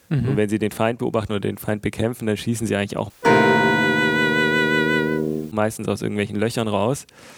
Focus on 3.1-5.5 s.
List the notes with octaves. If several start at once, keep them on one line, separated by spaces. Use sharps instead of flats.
A1 D#2 C3 D#4 F4 A#4 B4